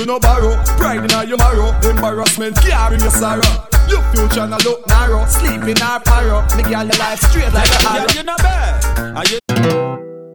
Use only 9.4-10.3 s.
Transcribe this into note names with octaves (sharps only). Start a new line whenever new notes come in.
B2
A#2
E3
C3